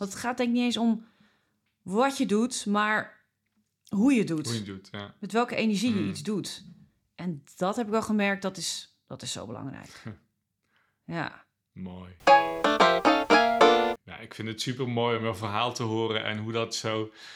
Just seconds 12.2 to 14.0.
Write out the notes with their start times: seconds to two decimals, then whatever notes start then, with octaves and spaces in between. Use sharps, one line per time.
12.27 E3 G#4 C#5 G#5
12.64 A3 D4
12.80 F3 G4 A#4 C5 E5
13.05 C#4 D#4 A4 A#4 F5
13.30 A#3 A#4 E5 F5 G#5
13.61 A#3 B3 D4 F4 A4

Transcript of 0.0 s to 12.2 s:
Want het gaat denk ik niet eens om wat je doet, maar hoe je doet. Hoe je doet, ja. Met welke energie je Mm. iets doet. En dat heb ik wel gemerkt, dat is, dat is zo belangrijk. ja, Mooi.